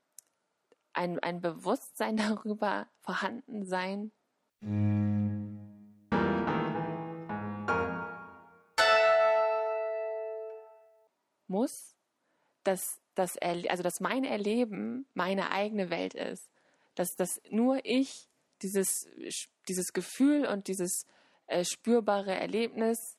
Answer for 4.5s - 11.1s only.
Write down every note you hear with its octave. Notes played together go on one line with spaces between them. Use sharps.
G#2
F2 E3 F3 G3 G#3 A#3
D#3 E3 A3 A4
E3
G#2
F2 A#4 G#5 C#6 F6
A4 E5 F#5 A5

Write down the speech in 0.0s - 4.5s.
ein, ein Bewusstsein darüber vorhanden sein